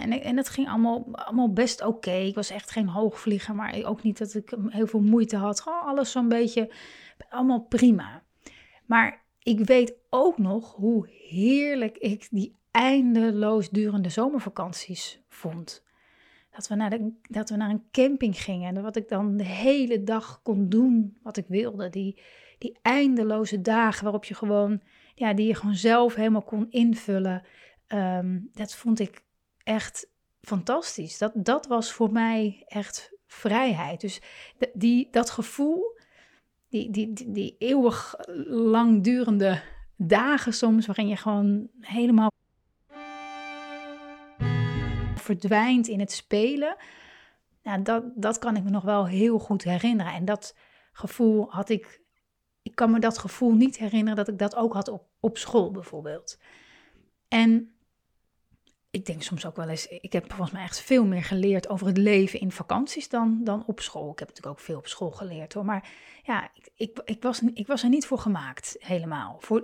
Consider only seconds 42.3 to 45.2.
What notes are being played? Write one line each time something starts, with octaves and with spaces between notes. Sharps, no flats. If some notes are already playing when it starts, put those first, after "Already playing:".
D4 G5
A1 A#2 D#3 B3 G#4
F#1 A#2 D4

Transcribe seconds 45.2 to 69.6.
verdwijnt in het spelen. Nou, dat, dat kan ik me nog wel heel goed herinneren. En dat gevoel had ik. Ik kan me dat gevoel niet herinneren dat ik dat ook had op, op school bijvoorbeeld. En ik denk soms ook wel eens, ik heb volgens mij echt veel meer geleerd over het leven in vakanties dan, dan op school. Ik heb natuurlijk ook veel op school geleerd hoor. Maar ja, ik, ik, ik, was, ik was er niet voor gemaakt helemaal. Voor,